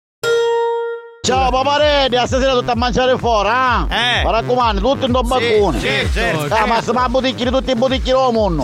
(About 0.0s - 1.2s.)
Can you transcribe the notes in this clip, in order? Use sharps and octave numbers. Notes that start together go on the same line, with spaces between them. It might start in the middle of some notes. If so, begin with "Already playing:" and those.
A#4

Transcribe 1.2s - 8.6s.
Ciao paparelli, a stasera tutto a mangiare fuori, eh? Eh. Mi raccomando, tutto in due bacconi. certo, certo. Ah, ma stiamo a bottiglie, tutti i bottiglie del mondo.